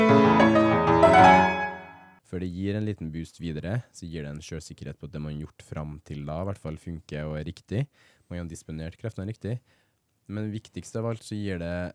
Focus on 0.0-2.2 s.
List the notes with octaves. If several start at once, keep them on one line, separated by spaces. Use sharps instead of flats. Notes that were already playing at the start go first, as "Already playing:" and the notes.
Already playing: A3 B4
C#3
E2
A2 C#5
E3 D#5
E2
E2
F#2 E5
F#2 F#5
G#5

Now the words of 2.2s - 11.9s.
For det gir en liten boost videre, så gir det en sjølsikkerhet på at det man har gjort fram til da, i hvert fall funker og er riktig. Man har disponert kreftene riktig. Men viktigst av alt så gir det